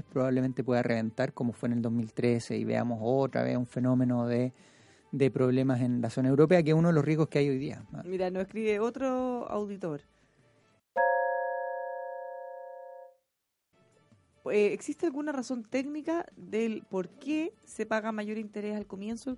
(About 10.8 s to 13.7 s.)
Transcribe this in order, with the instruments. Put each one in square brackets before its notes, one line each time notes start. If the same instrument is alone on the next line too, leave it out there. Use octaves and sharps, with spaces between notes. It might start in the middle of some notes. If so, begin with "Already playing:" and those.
[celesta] C5 C#5 F5 A#5 G#6